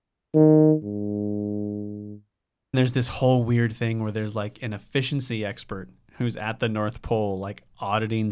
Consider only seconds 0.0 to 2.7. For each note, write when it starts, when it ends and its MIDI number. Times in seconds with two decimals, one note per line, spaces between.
0.34 0.73 51
0.83 2.14 44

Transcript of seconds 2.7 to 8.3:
there's this whole weird thing where there's like an efficiency expert who's at the North Pole, like auditing